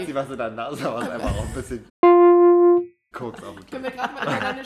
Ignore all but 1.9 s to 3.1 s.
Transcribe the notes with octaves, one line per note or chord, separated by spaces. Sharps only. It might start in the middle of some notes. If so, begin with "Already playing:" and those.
F4